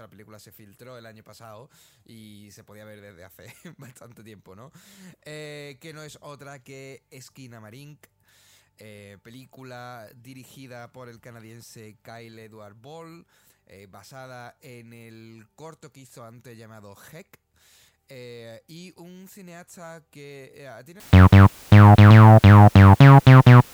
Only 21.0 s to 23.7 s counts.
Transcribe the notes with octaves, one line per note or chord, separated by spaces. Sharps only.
F#2
G2
G#2
G#2
A2
G2
G#2
G2
C#3
C3
B2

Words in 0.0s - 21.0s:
la película se filtró el año pasado y se podía ver desde hace bastante tiempo, ¿no? Eh, que no es otra que Esquina Marink. eh, película dirigida por el canadiense Kyle Edward Ball, basada en el corto que hizo antes llamado Heck. Eh, y un cineasta que eh, tiene